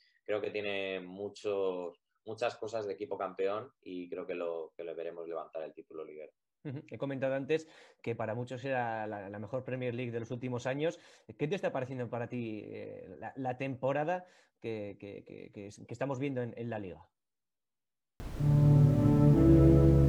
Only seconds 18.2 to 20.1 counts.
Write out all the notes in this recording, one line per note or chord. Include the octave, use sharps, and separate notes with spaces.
B1 A2 D3
D3
C#2 C#3 E3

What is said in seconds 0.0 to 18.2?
Creo que tiene muchos, muchas cosas de equipo campeón y creo que lo, que le veremos levantar el título liguero. He comentado antes que para muchos era la, mejor Premier League de los últimos años. ¿Qué te está pareciendo para ti eh, la, temporada que, estamos viendo en, la liga?